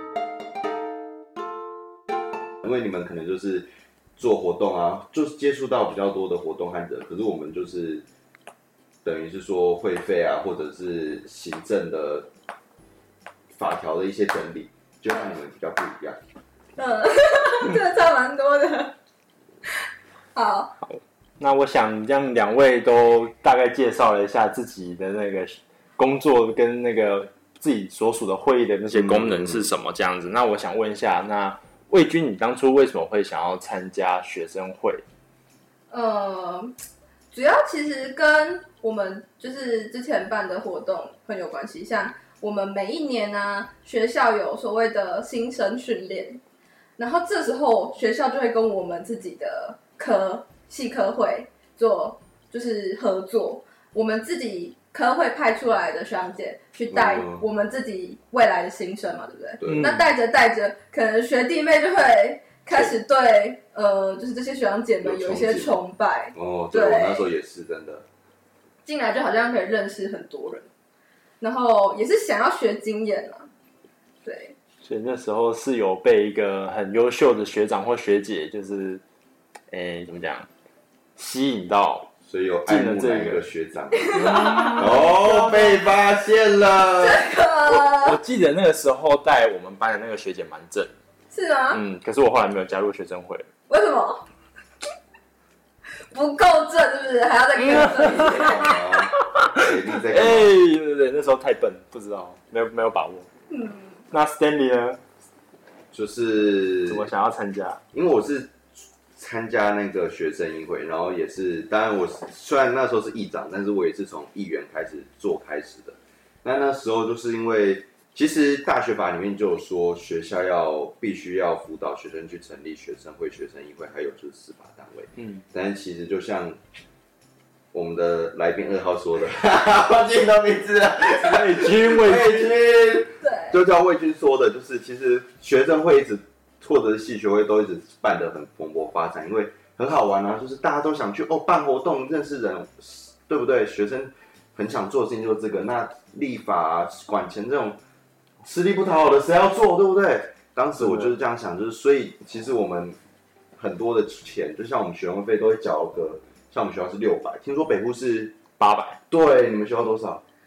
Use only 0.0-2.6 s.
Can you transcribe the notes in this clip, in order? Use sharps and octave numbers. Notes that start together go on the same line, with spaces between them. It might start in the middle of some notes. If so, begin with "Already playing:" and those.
Already playing: D#4 A4
F5
F5
G5
D#4 A4 F5
F4 A4
F4 A4 G5
A5